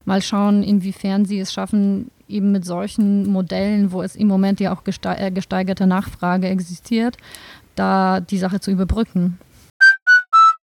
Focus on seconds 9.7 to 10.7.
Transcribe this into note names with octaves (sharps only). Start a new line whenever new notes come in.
G6
F#6
E6